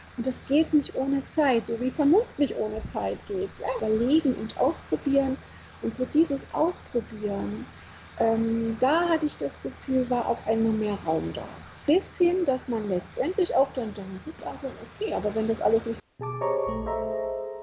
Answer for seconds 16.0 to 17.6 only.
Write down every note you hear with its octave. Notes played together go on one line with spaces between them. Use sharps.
B2 G#4 A5 D6
G4 C5 C#5 D#5 A#5 C#6
A#1 A3
G#4 A4 C5 D#5 E5 A#5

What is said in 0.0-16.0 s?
Und das geht nicht ohne Zeit, so wie Vernunft nicht ohne Zeit geht. Ja? Überlegen und ausprobieren. Und für dieses Ausprobieren ähm, da hatte ich das Gefühl, war auf einmal mehr Raum da. Bis hin, dass man letztendlich auch dann denkt, also okay, aber wenn das alles nicht